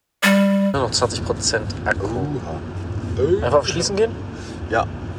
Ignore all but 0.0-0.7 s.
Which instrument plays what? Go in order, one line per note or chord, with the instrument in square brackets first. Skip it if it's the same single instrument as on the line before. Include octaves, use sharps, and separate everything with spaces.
[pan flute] G3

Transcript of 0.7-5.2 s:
Noch 20% Akku. Uha. Einfach auf Schließen gehen? Ja.